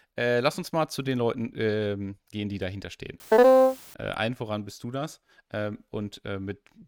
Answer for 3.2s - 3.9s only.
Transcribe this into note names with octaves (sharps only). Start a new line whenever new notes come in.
A3
B3
C4